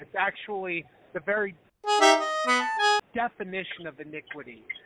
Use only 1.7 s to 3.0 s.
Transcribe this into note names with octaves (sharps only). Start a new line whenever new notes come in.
G#4
D#4 G4 E5
D#5
B3 D#6
A5
G#4 G#5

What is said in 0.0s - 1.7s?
It's actually the very